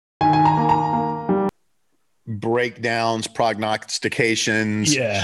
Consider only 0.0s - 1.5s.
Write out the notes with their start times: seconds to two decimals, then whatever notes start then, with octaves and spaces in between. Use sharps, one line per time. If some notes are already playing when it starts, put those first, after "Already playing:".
0.21 D#3 G#5
0.33 G#5
0.45 A#5
0.57 A#3
0.69 A#5
0.93 A#3
1.29 G3